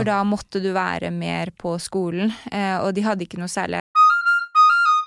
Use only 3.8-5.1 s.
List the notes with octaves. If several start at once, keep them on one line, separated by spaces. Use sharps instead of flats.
D#6
F6
F6
D#6
F6
D#6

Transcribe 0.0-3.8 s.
For da måtte du være mer på skolen, eh, og de hadde ikke noe særlig